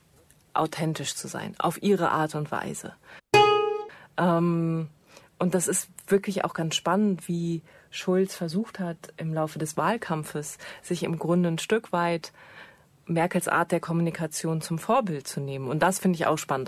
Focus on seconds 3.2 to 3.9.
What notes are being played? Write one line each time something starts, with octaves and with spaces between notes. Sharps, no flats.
G#4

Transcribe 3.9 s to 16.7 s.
Ähm, und das ist wirklich auch ganz spannend, wie Schulz versucht hat, im Laufe des Wahlkampfes sich im Grunde ein Stück weit Merkels Art der Kommunikation zum Vorbild zu nehmen. Und das finde ich auch spannend.